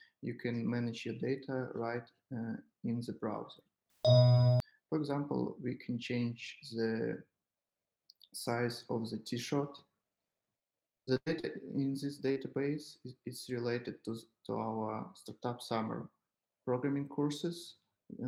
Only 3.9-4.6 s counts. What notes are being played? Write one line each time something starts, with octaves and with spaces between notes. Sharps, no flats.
B2 D#5